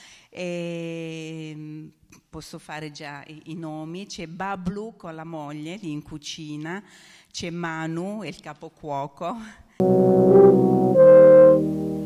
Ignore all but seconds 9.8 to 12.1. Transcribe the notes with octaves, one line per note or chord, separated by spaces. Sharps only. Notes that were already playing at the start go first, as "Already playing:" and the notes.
Already playing: C2 B2 F#3
G4
D#2 D#3 G3 C5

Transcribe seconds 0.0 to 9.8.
E, mm, posso fare già i, i, nomi, c'è Bablu con la moglie lì in cucina, c'è Manu, il capocuoco,